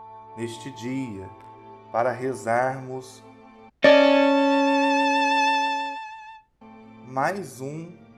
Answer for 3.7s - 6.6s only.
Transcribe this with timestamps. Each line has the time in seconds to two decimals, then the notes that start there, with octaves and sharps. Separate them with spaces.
3.84 C#4 D5 D#5 A5